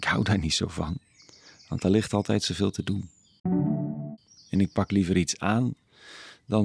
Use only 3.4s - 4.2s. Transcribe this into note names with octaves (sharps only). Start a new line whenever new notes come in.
F#3
D4
D3
A3